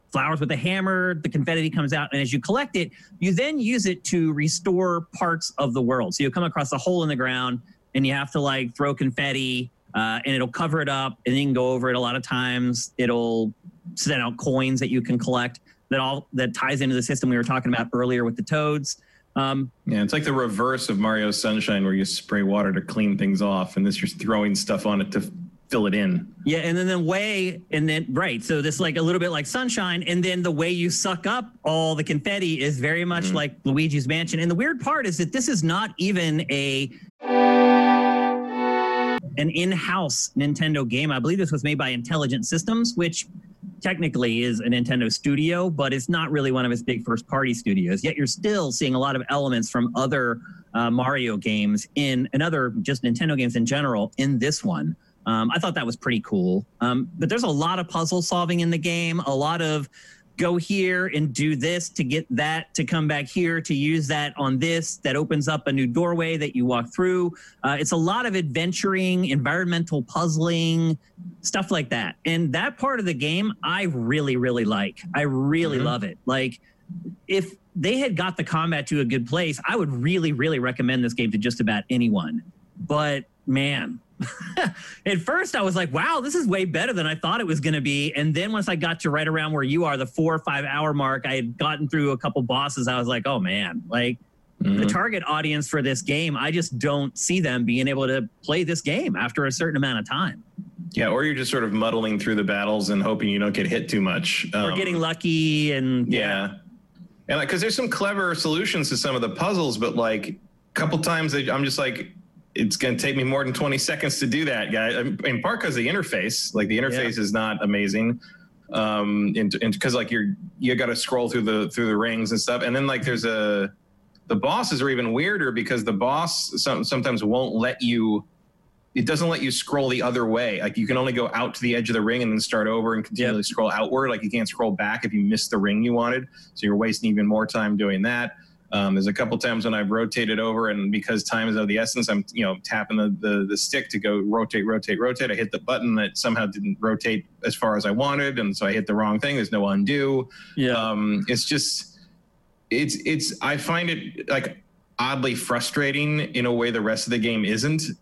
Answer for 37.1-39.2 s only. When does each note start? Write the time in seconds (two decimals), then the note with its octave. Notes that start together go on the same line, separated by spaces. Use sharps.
37.24 B3 D4 G4
38.49 B3 F#4 A4